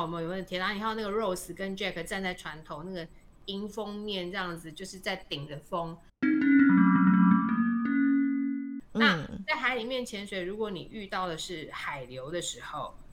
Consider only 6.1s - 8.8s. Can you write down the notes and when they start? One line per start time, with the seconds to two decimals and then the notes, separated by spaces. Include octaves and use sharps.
6.23 C4 D#4
6.41 C#4
6.59 C4
6.69 F#3
6.77 A3
6.96 F#3
7.07 F#3
7.14 A3
7.31 A3
7.49 A#3
7.85 C#4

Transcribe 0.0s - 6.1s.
有没有铁达尼号那个 Rose 跟 Jack 站在船头，那个 迎风面这样子，就是在顶着风。